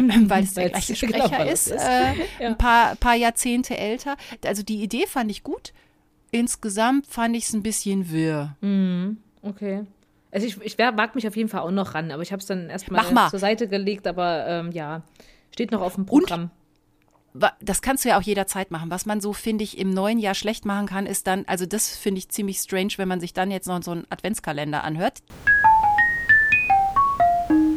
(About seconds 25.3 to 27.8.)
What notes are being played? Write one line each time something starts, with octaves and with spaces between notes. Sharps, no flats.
G#6
A5
G#5
A#6
A6
D#7
G5
C#6
F5
D#4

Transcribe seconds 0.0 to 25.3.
weil es der gleiche genau Sprecher das ist, ist. äh, Ja. ein paar, paar Jahrzehnte älter. Also die Idee fand ich gut. Insgesamt fand ich es ein bisschen wirr. Okay. Also ich, ich wag mich auf jeden Fall auch noch ran, aber ich habe es dann erstmal zur Seite gelegt, aber ähm, ja, steht noch auf dem Programm. Wa- Das kannst du ja auch jederzeit machen. Was man so, finde ich, im neuen Jahr schlecht machen kann, ist dann, also das finde ich ziemlich strange, wenn man sich dann jetzt noch so einen Adventskalender anhört.